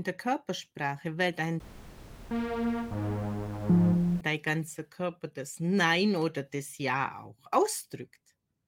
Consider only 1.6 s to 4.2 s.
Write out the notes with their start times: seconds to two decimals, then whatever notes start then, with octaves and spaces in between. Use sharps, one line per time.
2.31 A#3
2.91 G#2
3.69 F3